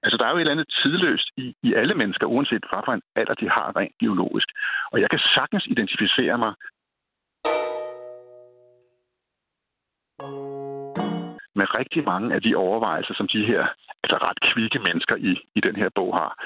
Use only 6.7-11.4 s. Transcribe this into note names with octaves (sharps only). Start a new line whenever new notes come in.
B2 A4 A#4 D#5
C#3 C#5
F3 G#3 A#3 D4 F#4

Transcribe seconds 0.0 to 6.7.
Altså, der er jo et eller andet tidløst i, i alle mennesker, uanset hvad for en alder de har rent biologisk. Og jeg kan sagtens identificere mig